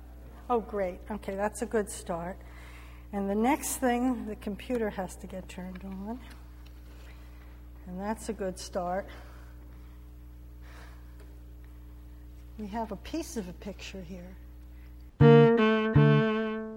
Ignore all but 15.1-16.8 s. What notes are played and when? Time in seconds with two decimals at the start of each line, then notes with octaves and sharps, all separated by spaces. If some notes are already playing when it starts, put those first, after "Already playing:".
15.21 D3 A#3
15.58 A3
15.96 D3 A3